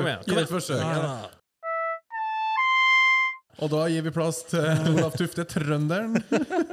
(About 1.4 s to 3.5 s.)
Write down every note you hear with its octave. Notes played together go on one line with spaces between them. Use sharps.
E5
A5
C6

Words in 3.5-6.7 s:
Og da gir vi plass til Olaf Tufte, trønderen.